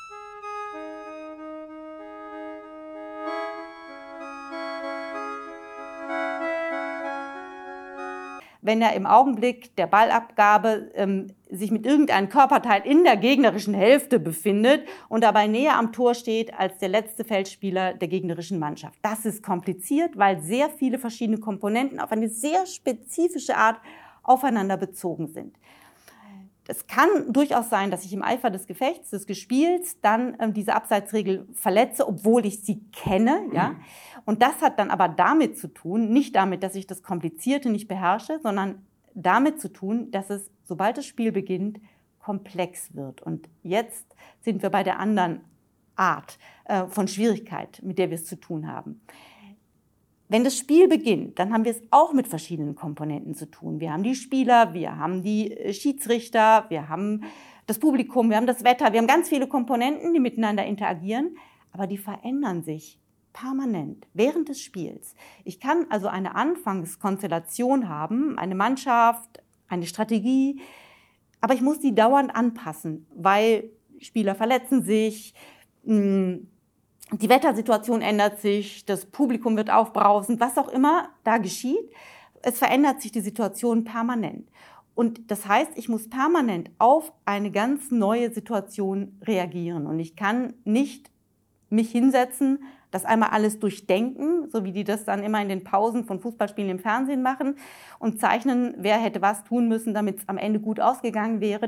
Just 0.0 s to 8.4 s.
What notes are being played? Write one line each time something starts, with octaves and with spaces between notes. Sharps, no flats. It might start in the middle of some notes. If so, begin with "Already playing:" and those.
Already playing: E6
G#4
G#4 D#6
D#4
D#4
D#4
D#4
G#4
D#4
D#4
G#4
E4 C#6
E4
C#4
C#4 D#6
E4 C#6
C#4 C#6
G#4 D#6
E4
C#4
E4 F#5
E4 E5
C#4 F#5
C#4 G#5
F#4
C#4
F#4 D#6